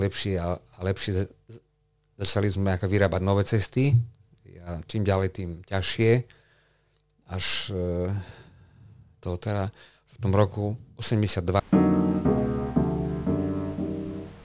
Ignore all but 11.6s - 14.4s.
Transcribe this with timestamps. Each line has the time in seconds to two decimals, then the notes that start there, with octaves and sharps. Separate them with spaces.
11.73 F2 D3 F#3 A#3 D#4
12.25 C#2 B2 G#3
12.76 D2 C3 F3
13.27 F#2 D3 G3
13.78 F#2 D#3 G3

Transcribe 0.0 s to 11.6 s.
lepšie a, a lepšie začali sme ako vyrábať nové cesty a čím ďalej, tým ťažšie. Až e, to teda v tom roku 82